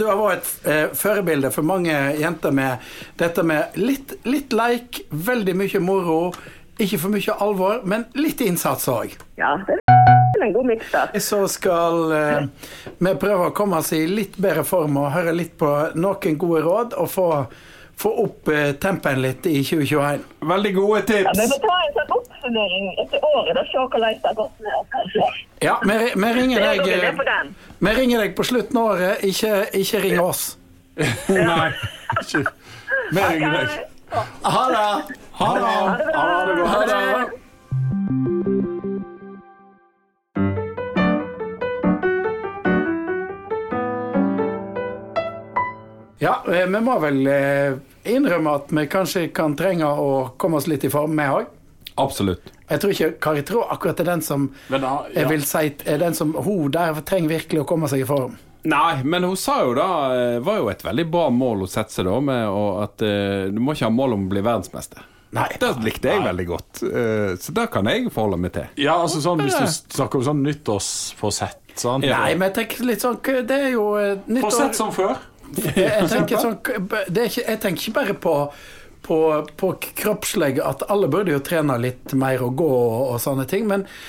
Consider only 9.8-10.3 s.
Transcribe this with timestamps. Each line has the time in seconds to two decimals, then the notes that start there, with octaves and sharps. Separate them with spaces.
9.88 B2 F#5
10.07 B2 F#5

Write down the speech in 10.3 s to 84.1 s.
vel en god miks da. Så skal eh, vi prøve å komme oss i litt bedre form og høre litt på noen gode råd og få, få opp eh, tempen litt i 2021. Veldig gode Ja, vi tips. får ta en sånn oppsummering etter året og se hvordan det har gått med oss. kanskje. Ja, vi, vi, ringer er deg, eh, vi ringer deg på slutten av året, ikke, ikke ring oss. Nei. ikke. ringer deg. Ha det! Ha det. Ha det. Ha det! Ja, eh, vi må vel eh, innrømme at vi kanskje kan trenge å komme oss litt i form, vi òg. Absolutt. Jeg tror ikke Kari Trå akkurat er den som da, ja. jeg vil si er den som Hun der trenger virkelig å komme seg i form. Nei, men hun sa jo da eh, var jo et veldig bra mål å sette seg da med og at uh, du må ikke ha mål om å bli verdensmester. Nei. Det likte jeg veldig godt, uh, så det kan jeg forholde meg til. ja, altså sånn, Hvis du snakker om sånn nyttårsforsett sånn. Ja. Nei, men jeg tenker litt sånn Det er jo uh, nyttår Forsett som før. jeg, jeg, tenker sånn, det er ikke, jeg tenker ikke bare på, på, på kroppslegg at alle burde jo trene litt mer og gå og, og sånne ting, men